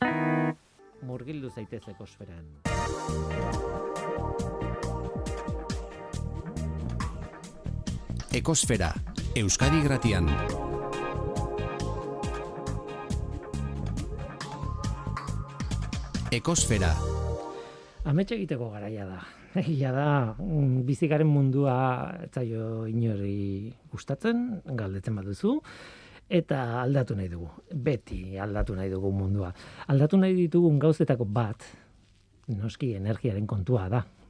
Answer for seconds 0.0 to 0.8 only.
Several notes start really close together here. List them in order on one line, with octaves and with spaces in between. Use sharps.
B3 D#4 E4 D#3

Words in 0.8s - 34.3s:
Murgildu zaitez ekosferan. Ekosfera, Euskadi Gratian. Ekosfera, Ametxe egiteko garaia da. Egia da, mm, bizikaren mundua ez zaio inori gustatzen, galdetzen baduzu, eta aldatu nahi dugu. Beti aldatu nahi dugu mundua. Aldatu nahi ditugun gauzetako bat, noski energiaren kontua da.